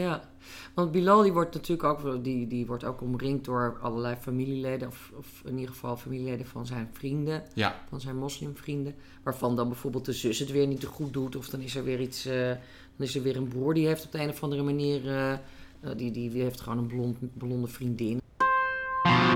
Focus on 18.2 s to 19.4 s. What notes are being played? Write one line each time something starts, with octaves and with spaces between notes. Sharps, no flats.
C5
B2 F3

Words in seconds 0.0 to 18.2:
Ja, want Bilal die wordt natuurlijk ook, die, die wordt ook omringd door allerlei familieleden, of, of in ieder geval familieleden van zijn vrienden, ja. van zijn moslimvrienden, waarvan dan bijvoorbeeld de zus het weer niet te goed doet, of dan is er weer iets, uh, dan is er weer een broer die heeft op de een of andere manier, uh, die, die, die heeft gewoon een blond, blonde vriendin.